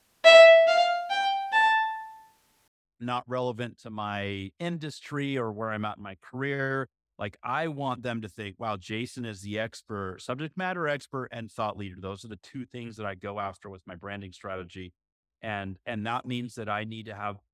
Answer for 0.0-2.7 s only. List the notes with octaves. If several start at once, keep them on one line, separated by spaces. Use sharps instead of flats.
E5
F5
G5
A5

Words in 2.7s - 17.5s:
not relevant to my industry or where I'm at in my career. Like I want them to think, wow, Jason is the expert, subject matter expert and thought leader. Those are the two things that I go after with my branding strategy. And and that means that I need to have